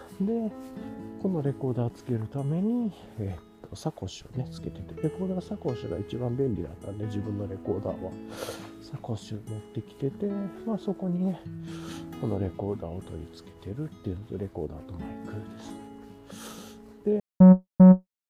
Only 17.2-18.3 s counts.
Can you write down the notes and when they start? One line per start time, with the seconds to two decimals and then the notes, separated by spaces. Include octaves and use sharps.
17.40 F#3
17.80 F#3